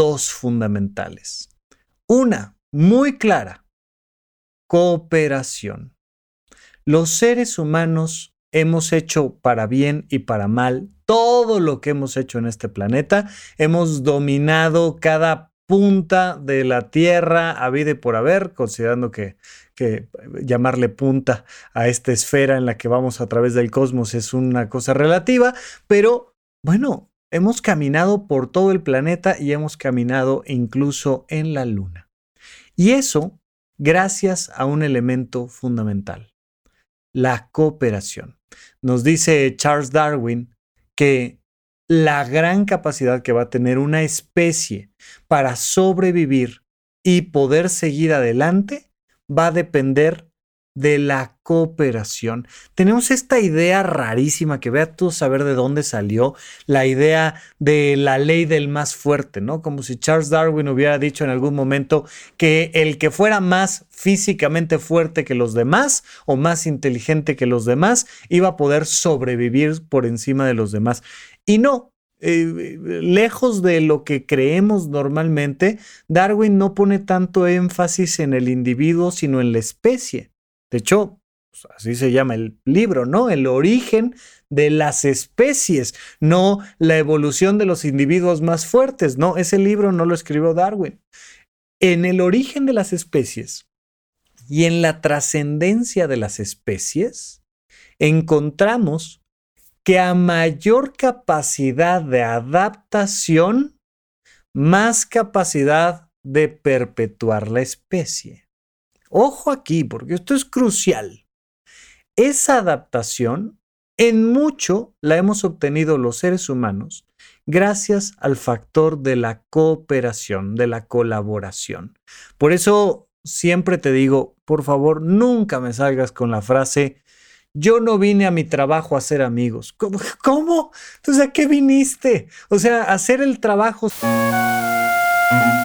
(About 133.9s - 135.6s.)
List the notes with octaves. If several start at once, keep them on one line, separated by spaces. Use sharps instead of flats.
A#2 C#5
F#5
F5
B2
A#2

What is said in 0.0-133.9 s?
dos fundamentales. Una, muy clara, cooperación. Los seres humanos hemos hecho para bien y para mal todo lo que hemos hecho en este planeta. Hemos dominado cada punta de la Tierra a vida y por haber, considerando que, que llamarle punta a esta esfera en la que vamos a través del cosmos es una cosa relativa, pero bueno, Hemos caminado por todo el planeta y hemos caminado incluso en la Luna. Y eso gracias a un elemento fundamental, la cooperación. Nos dice Charles Darwin que la gran capacidad que va a tener una especie para sobrevivir y poder seguir adelante va a depender de la cooperación. Tenemos esta idea rarísima que vea tú saber de dónde salió, la idea de la ley del más fuerte, ¿no? Como si Charles Darwin hubiera dicho en algún momento que el que fuera más físicamente fuerte que los demás o más inteligente que los demás iba a poder sobrevivir por encima de los demás. Y no, eh, lejos de lo que creemos normalmente, Darwin no pone tanto énfasis en el individuo, sino en la especie. De hecho, Pues así se llama el libro, ¿no? El origen de las especies, no la evolución de los individuos más fuertes, no, ese libro no lo escribió Darwin. En el origen de las especies y en la trascendencia de las especies, encontramos que a mayor capacidad de adaptación, más capacidad de perpetuar la especie. Ojo aquí, porque esto es crucial. Esa adaptación, en mucho, la hemos obtenido los seres humanos gracias al factor de la cooperación, de la colaboración. Por eso siempre te digo, por favor, nunca me salgas con la frase, yo no vine a mi trabajo a hacer amigos. ¿Cómo? Entonces, ¿a qué viniste? O sea, hacer el trabajo